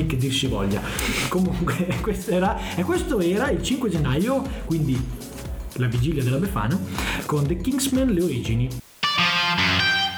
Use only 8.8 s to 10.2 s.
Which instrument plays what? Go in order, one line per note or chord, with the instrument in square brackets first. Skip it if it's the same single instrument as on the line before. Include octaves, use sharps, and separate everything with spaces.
[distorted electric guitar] D5
F3
F#2
G5